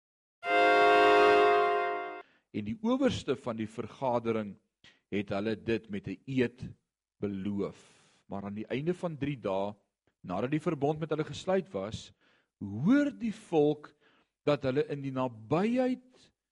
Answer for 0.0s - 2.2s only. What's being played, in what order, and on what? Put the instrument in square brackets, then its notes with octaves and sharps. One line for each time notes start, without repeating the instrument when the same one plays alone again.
[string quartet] D#4 F#4 G#4 C5 F5